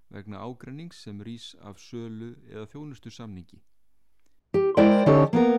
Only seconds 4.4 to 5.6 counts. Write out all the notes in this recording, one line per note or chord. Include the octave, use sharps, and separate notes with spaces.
G4
G#3 E4 A#4 C5 D5 G5
D3 C#4 D#4 G4 A4 C#5
A#3 B3 A#4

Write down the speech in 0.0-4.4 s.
vegna ágrennings sem rýs af sölu eða þjónustu samningi.